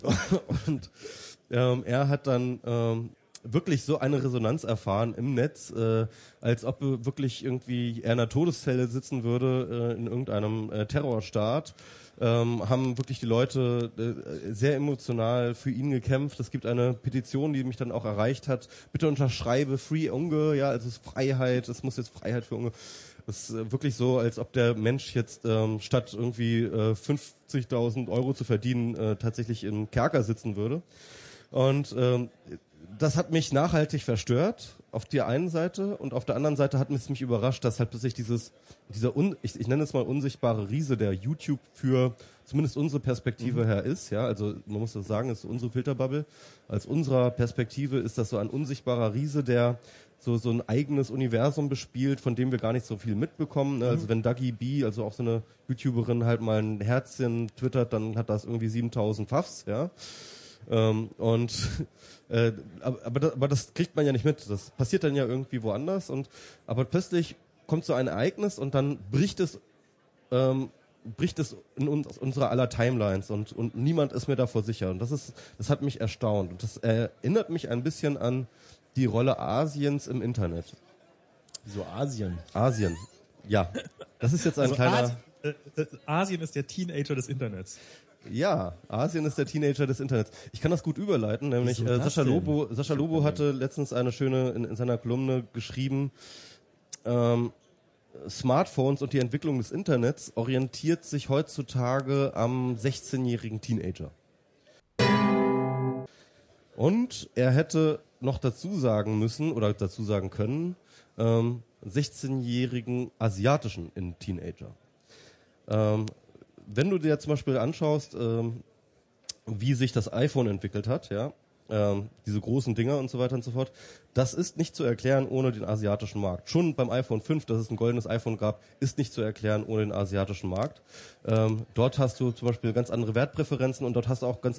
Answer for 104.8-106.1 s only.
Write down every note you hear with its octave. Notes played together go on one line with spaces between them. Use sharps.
C3 G#3 B4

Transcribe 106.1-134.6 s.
Und er hätte noch dazu sagen müssen oder dazu sagen können, ähm, 16-jährigen asiatischen in Teenager. Ähm, wenn du dir zum Beispiel anschaust, ähm, wie sich das iPhone entwickelt hat, ja, ähm, diese großen Dinger und so weiter und so fort. Das ist nicht zu erklären ohne den asiatischen Markt. Schon beim iPhone 5, dass es ein goldenes iPhone gab, ist nicht zu erklären ohne den asiatischen Markt. Ähm, dort hast du zum Beispiel ganz andere Wertpräferenzen und dort hast du auch ganz